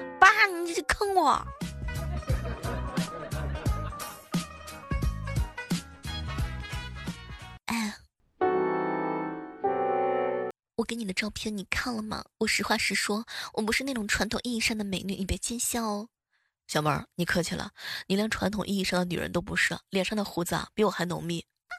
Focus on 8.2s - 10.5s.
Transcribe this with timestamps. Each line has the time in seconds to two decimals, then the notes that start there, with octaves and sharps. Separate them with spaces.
8.41 E3 G3 C4 D#4 F#4 A4
9.63 B2 F#3 C4 F#4 G4 A4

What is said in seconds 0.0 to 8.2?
爸，你这坑我！哎